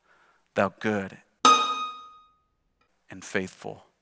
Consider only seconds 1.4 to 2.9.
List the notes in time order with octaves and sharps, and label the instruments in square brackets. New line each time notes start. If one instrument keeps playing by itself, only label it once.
[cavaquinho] D#6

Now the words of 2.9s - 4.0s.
and faithful